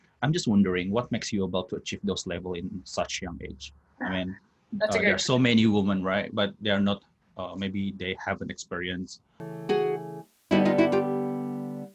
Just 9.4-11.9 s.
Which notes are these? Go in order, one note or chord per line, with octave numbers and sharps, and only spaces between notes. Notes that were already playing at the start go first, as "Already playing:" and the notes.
Already playing: C#3 E3 A3
F#4 G#4
D3 G3 B3 D#4 E4 F#4
D#4 F4
E4 F#4
F4 G4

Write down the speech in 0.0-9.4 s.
i'm just wondering what makes you able to achieve those level in such young age? I mean That's uh, there are so many women right? But they are not uh, maybe they haven't experienced